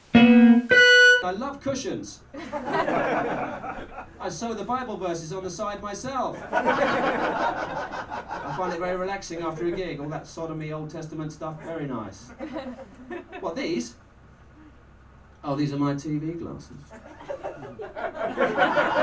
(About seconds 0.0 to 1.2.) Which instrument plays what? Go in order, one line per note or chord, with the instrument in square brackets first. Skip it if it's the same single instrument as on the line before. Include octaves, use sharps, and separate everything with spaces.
[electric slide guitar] A#3 B3 B4
[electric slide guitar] B4 [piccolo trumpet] F#6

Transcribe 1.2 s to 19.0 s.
I love cushions. I sew the Bible verses on the side myself. I find it very relaxing after a gig. All that sodomy, Old Testament stuff, very nice. What, these? Oh, these are my TV glasses.